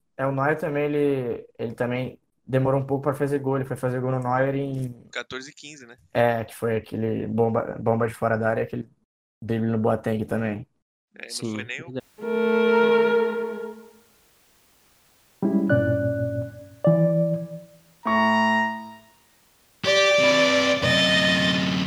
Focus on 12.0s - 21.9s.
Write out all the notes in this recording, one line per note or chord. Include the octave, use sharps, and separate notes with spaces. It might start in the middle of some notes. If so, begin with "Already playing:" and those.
A3 A#4
G3 G#3 C#4 E4
C2 G2 A#2 C#4 D5 F#6
E3 D5
A2 A#5 C#6
G4 D5
C3 B4
F#2 C3 D#5 A6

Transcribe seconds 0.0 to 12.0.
É, o Neuer também, ele, ele também demorou um pouco para fazer gol. Ele foi fazer gol no Neuer em... 14 e 15, né? É, que foi aquele bomba, bomba de fora da área, aquele drible no Boateng também. É, não Sim, foi nem verdade.